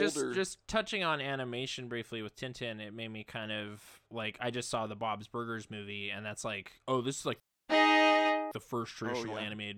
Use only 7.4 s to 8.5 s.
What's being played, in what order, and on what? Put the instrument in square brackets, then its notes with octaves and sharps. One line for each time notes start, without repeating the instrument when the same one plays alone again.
[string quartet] D#4 G#4 D#5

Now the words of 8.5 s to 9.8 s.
the first oh, traditional yeah. animated